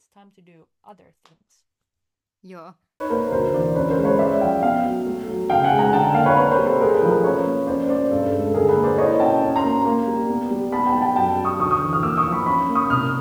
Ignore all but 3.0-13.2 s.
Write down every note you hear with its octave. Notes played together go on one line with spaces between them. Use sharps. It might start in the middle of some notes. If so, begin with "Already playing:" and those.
Already playing: D#4 B4 C#5
A#3 A#4 C5
D2 A#4 C5
E3 C5 D5
C#4 B4 C#5
A#4 C5
G#3
B4 C#5
G#3 D5 E5
F3 F5 G5
B3 F5 G5
F#3
A3
F#3
C#3 F5 G5
F#5 G#5
G#3
G#5 A#5
D3 G5 A5
A#3 F5 G5
B4 C#5
C4 B4 C#5
A#4 C5
G3
A4 B4
A3 G#4 A#4
A4 B4
F3
A#4 C5
C#4 B4 C#5
A#3
C#4 C5 D5
A3 C5 D5
G2 A4
A4
G#3
A4
D3 G#4 A#4
A4 B4
A#3
C5 D5
E4 C#5 D#5
C#4 G5 A5
C#4
A#5 C6
A#3
A#3
G3
B3
G3
B3 A5 B5
G5 A5
G3
G5 A5
F#2 G5 A5
G3
C#6 D#6
D2 C#6 D#6
C#6 D#6
E3
D#6 F6
A#3 D6 E6
C#6 D#6
F3
B5 C#6
C#4 B5 C#6
A#3
C#6 D#6
C2 D#6 F6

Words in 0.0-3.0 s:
It's time to do other things. Joo,